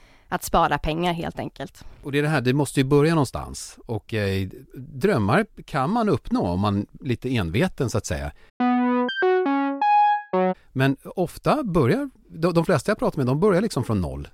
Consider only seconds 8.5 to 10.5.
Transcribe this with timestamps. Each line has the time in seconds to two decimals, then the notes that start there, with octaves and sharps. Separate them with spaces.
8.60 B3
9.09 G6
9.22 F#4
9.46 C#4
9.81 G#5
10.33 F#3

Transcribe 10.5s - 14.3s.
Men ofta börjar, de, de flesta jag pratar med, de börjar liksom från noll.